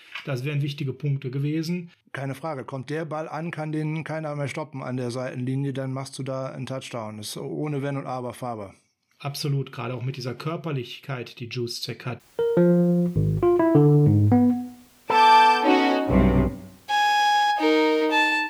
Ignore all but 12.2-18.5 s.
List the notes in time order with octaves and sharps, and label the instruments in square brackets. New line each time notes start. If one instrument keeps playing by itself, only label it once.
[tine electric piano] A#4
F3
G#1
F4
E4
D3
G#2
B3
[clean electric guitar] B3 A4 [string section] A5 D6 G6
[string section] C#4 D#4 F#4
[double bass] B1 [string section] G2 C3
[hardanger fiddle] G#5
D#4 A#4
A5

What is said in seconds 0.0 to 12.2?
Das wären wichtige Punkte gewesen. Keine Frage. Kommt der Ball an, kann den keiner mehr stoppen an der Seitenlinie, dann machst du da einen Touchdown. Das ist ohne Wenn und Aber Farbe. Absolut, gerade auch mit dieser Körperlichkeit, die Juice-Check hat.